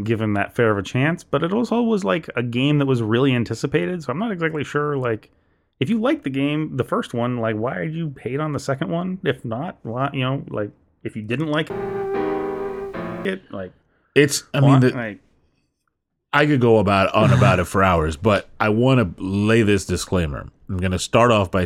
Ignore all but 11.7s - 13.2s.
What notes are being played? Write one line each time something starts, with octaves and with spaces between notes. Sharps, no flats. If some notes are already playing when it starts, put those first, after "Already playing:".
Already playing: C2 A#2 F3 G#3 G4
G#1 G#2 D#3 G#3 B3
A#1 A2 F3 C#5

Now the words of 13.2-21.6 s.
it, like it's I why- mean the, like I could go about on about it for hours, but I want to lay this disclaimer. I'm going to start off by